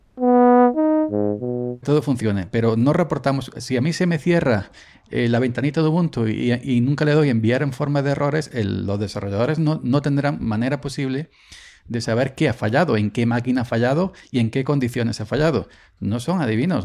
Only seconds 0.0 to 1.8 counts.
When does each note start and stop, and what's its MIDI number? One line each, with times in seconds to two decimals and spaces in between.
0.20 0.68 59
0.76 1.05 63
1.11 1.33 44
1.41 1.72 47